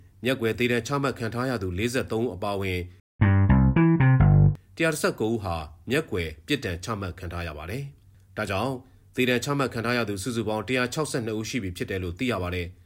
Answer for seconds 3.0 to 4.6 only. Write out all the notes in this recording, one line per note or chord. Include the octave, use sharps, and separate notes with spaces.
G2
C2
E3
C3
G1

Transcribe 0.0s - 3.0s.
မျက်ွယ်သေးတဲ့ချမှတ်ခံထားရသူ53ဦးအပါအဝင်